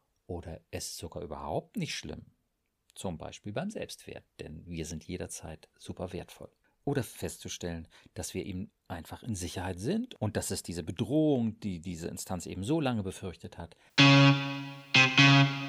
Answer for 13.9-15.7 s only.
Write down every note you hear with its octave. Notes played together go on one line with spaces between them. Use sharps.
C#3
C3
C#3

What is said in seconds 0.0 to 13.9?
oder es ist sogar überhaupt nicht schlimm. Zum Beispiel beim Selbstwert, denn wir sind jederzeit super wertvoll. Oder festzustellen, dass wir eben einfach in Sicherheit sind und dass es diese Bedrohung, die diese Instanz eben so lange befürchtet hat,